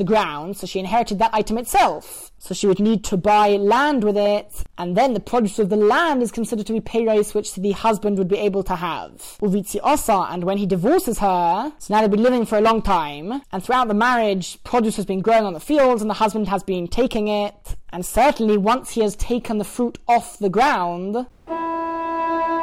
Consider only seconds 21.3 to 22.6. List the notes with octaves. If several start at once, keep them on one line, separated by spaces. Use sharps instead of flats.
E4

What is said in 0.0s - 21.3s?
ground, so she inherited that item itself. So she would need to buy land with it, and then the produce of the land is considered to be peiros, which the husband would be able to have. Uvitzi osa, and when he divorces her, so now they've been living for a long time, and throughout the marriage, produce has been growing on the fields, and the husband has been taking it, And certainly once he has taken the fruit off the ground,